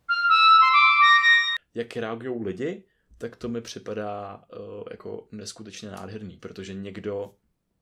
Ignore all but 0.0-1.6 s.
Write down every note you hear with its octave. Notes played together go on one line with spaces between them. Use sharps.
F6
E6
C6
D6
A#6
A#6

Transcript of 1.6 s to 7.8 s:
jak reagují lidi, tak to mi připadá uh, jako neskutečně nádherný, protože někdo,